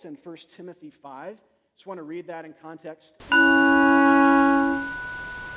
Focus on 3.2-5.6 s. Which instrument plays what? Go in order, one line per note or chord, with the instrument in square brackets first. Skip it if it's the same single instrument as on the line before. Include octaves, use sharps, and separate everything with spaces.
[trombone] C#4 [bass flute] E4 [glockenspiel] B5 F#6 F7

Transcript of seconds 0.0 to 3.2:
in 1 Timothy 5. Just want to read that in context.